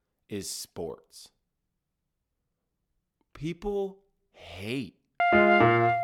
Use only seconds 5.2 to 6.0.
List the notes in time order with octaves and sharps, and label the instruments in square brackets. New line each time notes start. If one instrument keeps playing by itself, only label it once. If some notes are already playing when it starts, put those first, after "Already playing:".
Already playing: [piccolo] F5
[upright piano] G#3 F4
A#2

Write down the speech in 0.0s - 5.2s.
is sports. People hate